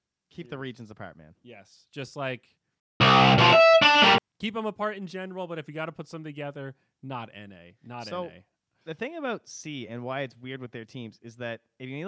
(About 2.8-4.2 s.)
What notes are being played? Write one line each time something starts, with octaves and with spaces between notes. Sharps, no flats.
C2
B2 F3
E5
D4
G3 A#3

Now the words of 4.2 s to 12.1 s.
keep them apart in general. But if you got to put some together, not NA, not So- NA. The thing about SEA and why it's weird with their teams is that if you